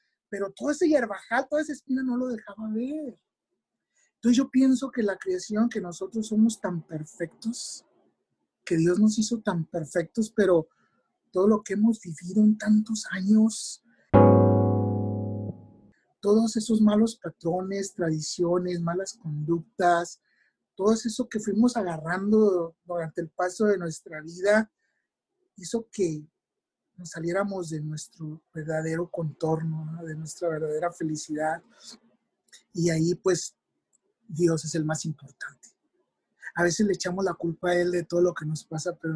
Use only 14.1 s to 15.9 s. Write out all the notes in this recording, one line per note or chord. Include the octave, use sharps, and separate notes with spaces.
G#2 F#3 B3 C#4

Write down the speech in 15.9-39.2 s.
todos esos malos patrones, tradiciones, malas conductas, todo eso que fuimos agarrando durante el paso de nuestra vida, hizo que nos saliéramos de nuestro verdadero contorno, de nuestra verdadera felicidad. Y ahí pues Dios es el más importante. A veces le echamos la culpa a Él de todo lo que nos pasa, pero